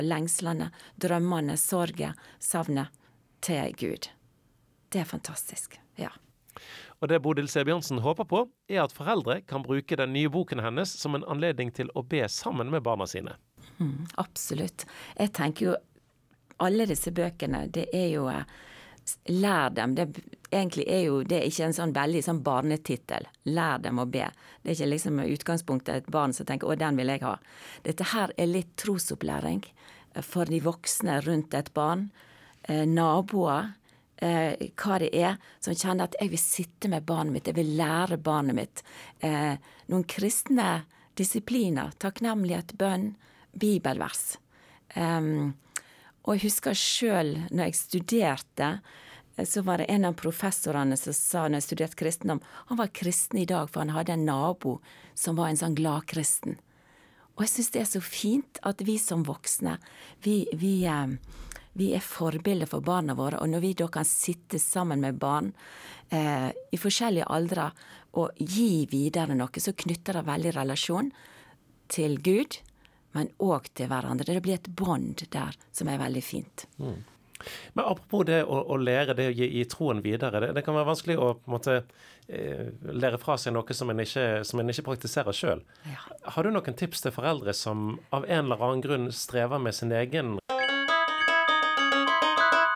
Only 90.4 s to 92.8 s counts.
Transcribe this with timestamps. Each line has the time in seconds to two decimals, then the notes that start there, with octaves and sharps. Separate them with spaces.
90.49 C4
90.59 G#6 C#7 F#7
90.68 C#4
90.88 E4 D#6
91.08 D#4
91.18 G#6 C#7 F#7
91.28 E4
91.48 D#4 D#6
91.62 D#4
91.77 C#4 G#6 C#7 F#7
91.92 C#4
92.07 E4 C6
92.22 D#4
92.36 E4 D#6 F#6
92.52 E4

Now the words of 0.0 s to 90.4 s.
lengslene, drømmene, sorgen, savnet til Gud. Det er fantastisk. Ja. Og det Bodil Sebjørnsen håper på, er at foreldre kan bruke den nye boken hennes som en anledning til å be sammen med barna sine. Mm, absolutt. Jeg tenker jo alle disse bøkene, det er jo eh, lær dem. Det egentlig er jo det er ikke en sånn veldig sånn barnetittel. Lær dem å be. Det er ikke liksom utgangspunktet et barn som tenker 'å, den vil jeg ha'. Dette her er litt trosopplæring for de voksne rundt et barn. Eh, naboer. Eh, hva det er, som kjenner at 'jeg vil sitte med barnet mitt', jeg vil lære barnet mitt. Eh, noen kristne disipliner. Takknemlighet, bønn, bibelvers. Um, og jeg husker sjøl når jeg studerte, så var det en av professorene som sa når jeg studerte kristendom, han var kristen i dag, for han hadde en nabo som var en sånn gladkristen. Og jeg syns det er så fint at vi som voksne, vi, vi, eh, vi er forbilder for barna våre. Og når vi da kan sitte sammen med barn eh, i forskjellige aldre og gi videre noe, så knytter det veldig relasjon til Gud, men òg til hverandre. Det blir et bånd der som er veldig fint. Mm. Men apropos det å, å, lære det å gi, gi troen videre. Det, det, kan være vanskelig å på en måte eh, lære fra seg noe som en ikke, som en ikke praktiserer sjøl. Ja. Har du noen tips til foreldre som av en eller annen grunn strever med sin egen